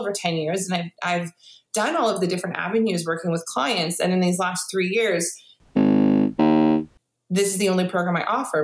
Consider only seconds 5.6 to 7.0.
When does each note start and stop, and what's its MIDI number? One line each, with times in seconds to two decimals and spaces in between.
5.76 6.25 32
6.39 6.77 39